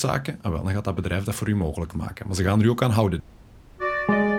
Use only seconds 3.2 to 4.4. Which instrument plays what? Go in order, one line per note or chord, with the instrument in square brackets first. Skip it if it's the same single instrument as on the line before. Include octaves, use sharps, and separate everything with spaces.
[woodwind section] F#4 D5
[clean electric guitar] G#3 D#5 [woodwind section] D5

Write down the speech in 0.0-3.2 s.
zaken, en wel, dan gaat dat bedrijf dat voor u mogelijk maken. Maar ze gaan er u ook aan houden